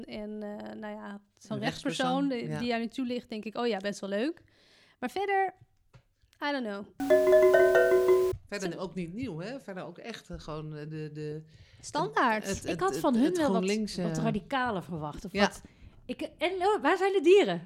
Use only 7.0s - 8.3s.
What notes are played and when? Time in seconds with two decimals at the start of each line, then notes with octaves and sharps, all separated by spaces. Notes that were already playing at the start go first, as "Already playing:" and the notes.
Already playing: C#4
7.10 F#4 D#5
7.27 F#4
7.32 D#5
7.42 F#4
7.54 C#5 E5
7.59 F#4
7.75 B4 C#5 E5
7.91 F#4
8.08 F#4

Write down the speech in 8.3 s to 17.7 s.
Verder ook niet nieuw, hè? Verder ook echt eh, gewoon eh, de... de Standaard. Het- ik had van het- hun wel wat, wat radicaler verwacht. Of Ja. wat, ik, en oh, waar zijn de dieren?